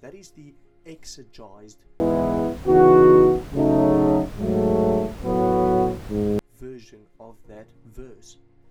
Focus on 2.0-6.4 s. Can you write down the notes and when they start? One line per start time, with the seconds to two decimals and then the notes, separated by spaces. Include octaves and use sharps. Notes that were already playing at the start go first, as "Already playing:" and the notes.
Already playing: G#2 E3 G#3 B3 E4
2.67 C#3 E3 B3 D#4 F#4
3.53 C#3 F#3 A3 D#4
4.38 G#2 F#3 A3
5.23 A2 F#3 B3 F#4
6.09 G#2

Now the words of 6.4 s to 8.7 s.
version of that verse.